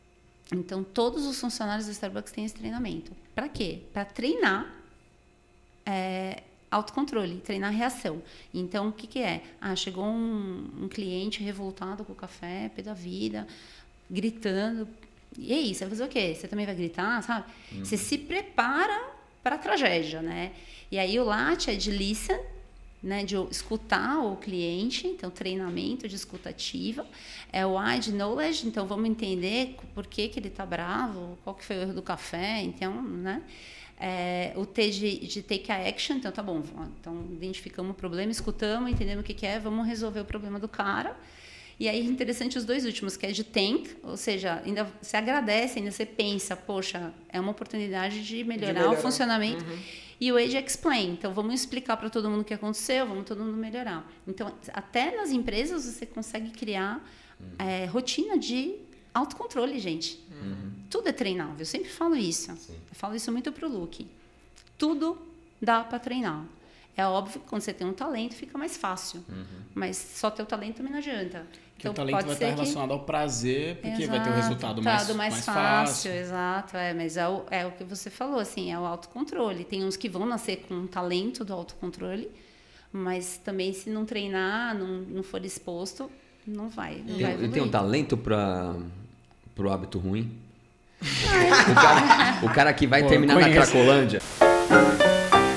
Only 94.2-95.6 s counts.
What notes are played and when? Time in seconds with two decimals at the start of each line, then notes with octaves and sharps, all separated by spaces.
94.41 F4 A4 C#5 D#5
94.70 G#2 D3 F#3 G#4 C5 F6
95.00 F#3 D5
95.32 C2 G4 D6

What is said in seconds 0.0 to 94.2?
Então, todos os funcionários da Starbucks têm esse treinamento. Para quê? Para treinar é, autocontrole, treinar reação. Então, o que, que é? Ah, chegou um, um cliente revoltado com o café, pé da vida, gritando. E aí, você vai fazer o quê? Você também vai gritar, sabe? Uhum. Você se prepara para a tragédia, né? E aí o LAT é de listen, né, de escutar o cliente, então treinamento de escutativa, é o I de knowledge, então vamos entender por que, que ele está bravo, qual que foi o erro do café, então, né, é, o T de, de take a action, então tá bom, então identificamos o problema, escutamos, entendemos o que, que é, vamos resolver o problema do cara, e aí interessante os dois últimos, que é de thank, ou seja, ainda você agradece, ainda você pensa, poxa, é uma oportunidade de melhorar, de melhorar. o funcionamento. Uhum. E o Age Explain, então vamos explicar para todo mundo o que aconteceu, vamos todo mundo melhorar. Então, até nas empresas você consegue criar uhum. é, rotina de autocontrole, gente. Uhum. Tudo é treinável, eu sempre falo isso. Sim. Eu falo isso muito pro Luke. Tudo dá para treinar. É óbvio que quando você tem um talento fica mais fácil. Uhum. Mas só ter o talento também não adianta. Então, o talento vai estar relacionado que... ao prazer, porque exato, vai ter o resultado mais, mais, mais fácil. Exato, é, mas é o, é o que você falou, assim, é o autocontrole. Tem uns que vão nascer com um talento do autocontrole, mas também se não treinar, não, não for exposto, não vai. Não tem, vai tem um talento para o hábito ruim? o, cara, o cara que vai Pô, terminar conheço, na Cracolândia.